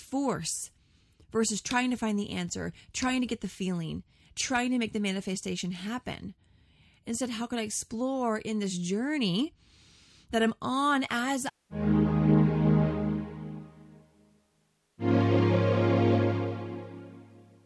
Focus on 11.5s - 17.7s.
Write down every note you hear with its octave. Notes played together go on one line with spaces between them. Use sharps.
D#2 D#3 G#3
G#2 F3 A#3 C#4 F4